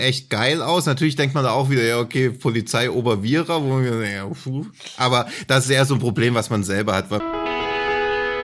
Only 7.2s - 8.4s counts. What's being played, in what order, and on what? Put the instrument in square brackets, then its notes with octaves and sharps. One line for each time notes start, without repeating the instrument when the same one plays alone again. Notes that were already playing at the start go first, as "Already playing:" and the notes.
Already playing: [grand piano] E4
G#4
[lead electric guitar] B3
[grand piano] G#4
G#4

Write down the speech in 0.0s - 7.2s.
echt geil aus. Natürlich denkt man da auch wieder, ja, okay, Polizei Obervierer, wo man, ja, puh. aber das ist eher so ein Problem, was man selber hat, weil